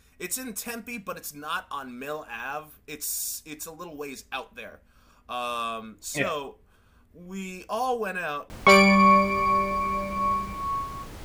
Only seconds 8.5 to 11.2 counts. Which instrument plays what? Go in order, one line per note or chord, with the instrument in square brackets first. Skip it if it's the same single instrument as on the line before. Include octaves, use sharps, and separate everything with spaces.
[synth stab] G3 D5 D7 [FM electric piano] C#6